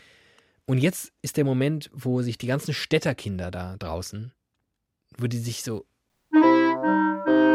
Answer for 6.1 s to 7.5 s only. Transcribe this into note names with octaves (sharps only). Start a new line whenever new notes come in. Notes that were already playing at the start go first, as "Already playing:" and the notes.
D#4
C3 E4
G3 D#4
C3 D#4